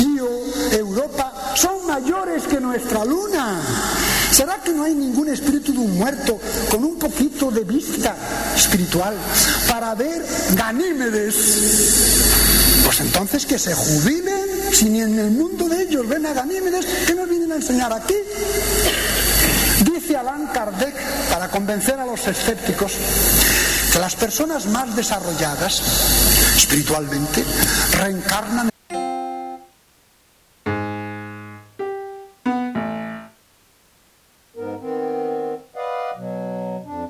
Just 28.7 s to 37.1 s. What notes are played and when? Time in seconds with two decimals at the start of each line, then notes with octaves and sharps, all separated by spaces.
28.90 C4 F4
30.66 G#2
31.79 G4
32.46 B3
32.75 A1
34.56 G#2 B3 A#4
34.79 D#3 B3 C4
35.76 B4 D5 D#5 F5 F#5
36.16 B2 F#3
36.85 F2 D4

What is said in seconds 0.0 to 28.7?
Io, Europa, son mayores que nuestra luna? ¿Será que no hay ningún espíritu de un muerto con un poquito de vista espiritual para ver Ganímedes? Pues entonces que se jubilen, si ni en el mundo de ellos ven a Ganímedes, ¿qué nos vienen a enseñar aquí? Dice Allan Kardec, para convencer a los escépticos, que las personas más desarrolladas espiritualmente reencarnan